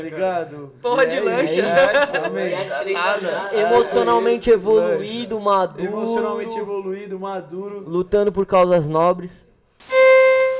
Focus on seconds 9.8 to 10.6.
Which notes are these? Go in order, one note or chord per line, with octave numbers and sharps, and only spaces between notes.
C5